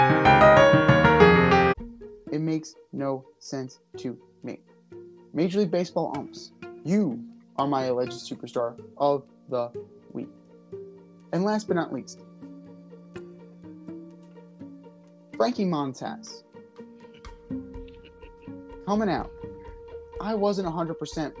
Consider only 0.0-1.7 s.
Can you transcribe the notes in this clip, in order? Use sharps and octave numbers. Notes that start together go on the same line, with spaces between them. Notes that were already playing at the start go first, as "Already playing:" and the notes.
Already playing: C3 G#5
D#3
C#2 G5
C#2 D#5
D#3 C#5
D#3
D#2 C#5
D#2 A#4
F2 G#4
C3
G4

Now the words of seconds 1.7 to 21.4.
It makes no sense to me. Major League Baseball umps, you are my alleged superstar of the week. And last but not least, Frankie Montas. Coming out. I wasn't 100%